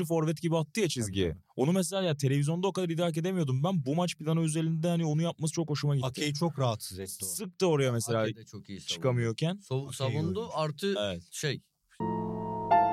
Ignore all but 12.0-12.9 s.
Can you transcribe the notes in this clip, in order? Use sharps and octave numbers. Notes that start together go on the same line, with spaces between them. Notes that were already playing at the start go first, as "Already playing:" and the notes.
Already playing: A2 F3 A#5
F5 A5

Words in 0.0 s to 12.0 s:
forvet gibi attı ya çizgiye. Tabii, Onu mesela ya televizyonda o kadar idrak edemiyordum. Ben bu maç planı özelinde hani onu yapması çok hoşuma gitti. Ake'yi çok rahatsız etti o. Sıktı oraya mesela Ake de çok iyi savundu. çıkamıyorken. Ake savundu iyi artı Evet. şey